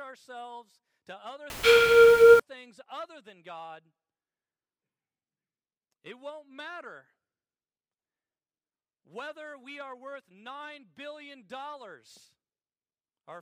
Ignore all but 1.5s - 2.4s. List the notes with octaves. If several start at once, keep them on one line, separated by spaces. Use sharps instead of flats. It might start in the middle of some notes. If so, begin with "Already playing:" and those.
A#4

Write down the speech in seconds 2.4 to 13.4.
things other than God, it won't matter whether we are worth $9 billion our